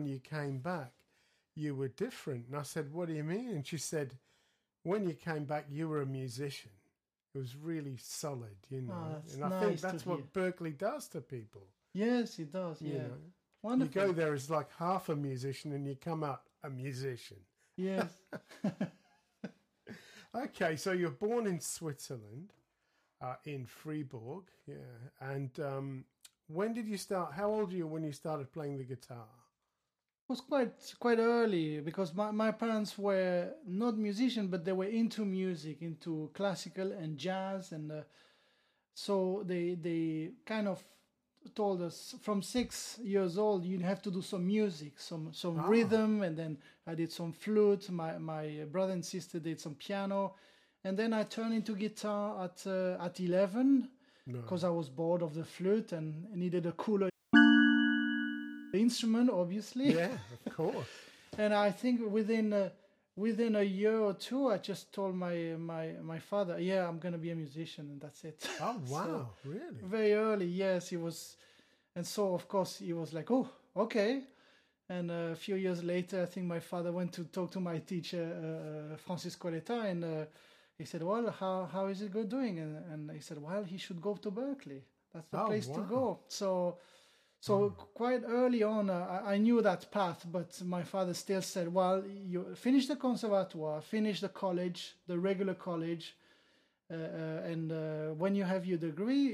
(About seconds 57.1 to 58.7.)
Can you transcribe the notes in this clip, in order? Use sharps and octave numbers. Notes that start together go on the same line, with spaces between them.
A#3 D4 F#6 G#6 F#7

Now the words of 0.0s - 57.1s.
you came back, you were different." And I said, "What do you mean?" And she said, "When you came back, you were a musician. It was really solid, you oh, know." Oh, and I nice think that's what hear. Berklee does to people. Yes, it does. Yeah. You know? Wonderful. You go there as like half a musician, and you come out a musician. Yes. Okay, so you're born in Switzerland. uh, in Fribourg. Yeah. And um, when did you start? How old were you when you started playing the guitar? It was quite quite early because my, my parents were not musicians, but they were into music, into classical and jazz, and uh, so they they kind of told us from six years old you have to do some music, some some Ah. rhythm, and then I did some flute. My my brother and sister did some piano, and then I turned into guitar at uh, at eleven No. because I was bored of the flute and needed a cooler